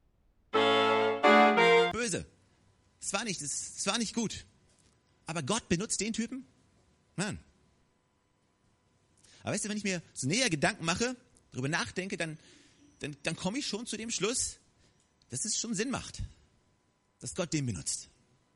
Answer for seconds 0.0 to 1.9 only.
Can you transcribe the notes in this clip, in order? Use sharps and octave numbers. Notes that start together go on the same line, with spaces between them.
A2 C#4 A4 F5
A3 D4 E4 F#4 G#4
F3 A#4 F5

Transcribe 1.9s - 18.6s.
böse. Es war nicht, es war nicht gut. Aber Gott benutzt den Typen? Nein. Aber weißt du, wenn ich mir so näher Gedanken mache, darüber nachdenke, dann, dann, dann komme ich schon zu dem Schluss, dass es schon Sinn macht, dass Gott den benutzt.